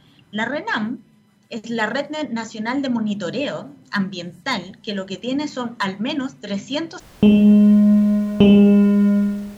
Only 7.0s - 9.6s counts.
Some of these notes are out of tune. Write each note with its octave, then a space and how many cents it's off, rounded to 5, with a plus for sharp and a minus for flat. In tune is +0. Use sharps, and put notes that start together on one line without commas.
G#3 +0
G#3 -40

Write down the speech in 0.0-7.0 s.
La RENAM es la Red Nacional de Monitoreo Ambiental, que lo que tiene son al menos 300